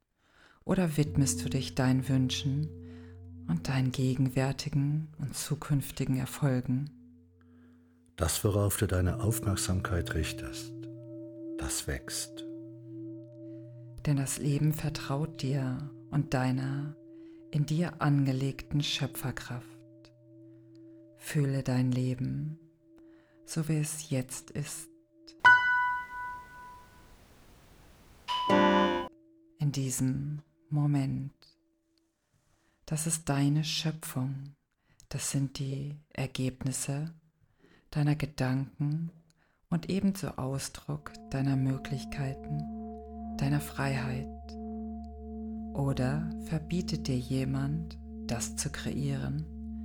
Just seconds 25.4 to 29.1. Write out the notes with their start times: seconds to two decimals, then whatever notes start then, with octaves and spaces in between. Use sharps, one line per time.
25.45 B5 F#6
28.28 B5
28.49 F2 G3 D4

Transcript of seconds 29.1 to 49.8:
in diesem Moment. Das ist deine Schöpfung, das sind die Ergebnisse deiner Gedanken und ebenso Ausdruck deiner Möglichkeiten, deiner Freiheit. Oder verbietet dir jemand, das zu kreieren,